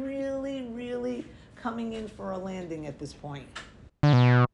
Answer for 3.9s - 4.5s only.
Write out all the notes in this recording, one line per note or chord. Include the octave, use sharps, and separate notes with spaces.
D3
B2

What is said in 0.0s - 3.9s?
really, really coming in for a landing at this point.